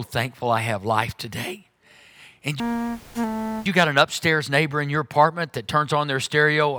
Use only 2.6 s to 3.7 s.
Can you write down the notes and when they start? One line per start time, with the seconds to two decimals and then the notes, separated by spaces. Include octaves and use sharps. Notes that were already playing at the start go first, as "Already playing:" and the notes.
Already playing: A#3
3.15 A#3
3.24 A3